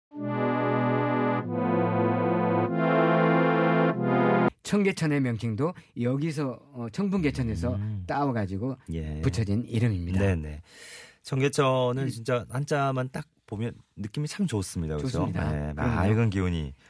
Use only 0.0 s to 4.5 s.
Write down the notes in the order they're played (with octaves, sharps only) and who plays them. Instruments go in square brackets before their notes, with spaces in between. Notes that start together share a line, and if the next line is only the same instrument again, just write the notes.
[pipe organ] B2 G#3 D4
A2 F3 B3
E3 A3 C4 F4
C3 F3 G#3 B3 F4